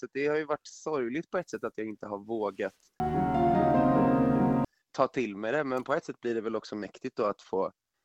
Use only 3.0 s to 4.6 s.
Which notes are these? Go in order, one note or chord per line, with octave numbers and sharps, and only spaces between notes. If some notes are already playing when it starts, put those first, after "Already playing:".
Already playing: D#2 F#4 F#5
C#3 F#3
D#2 F4 F5
C#3 F#3 D#4 D#5
D#2 C4 C5
C#3 F#3 A#3 A#4
D#2
C#3 F#3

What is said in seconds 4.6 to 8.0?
ta till mig det. Men på ett sätt blir det väl också mäktigt då att få